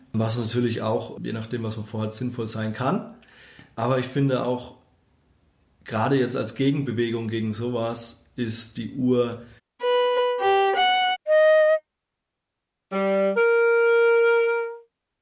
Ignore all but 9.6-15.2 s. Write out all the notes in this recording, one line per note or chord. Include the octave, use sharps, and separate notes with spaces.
B4
G4
F#5
D#5
G3
A#4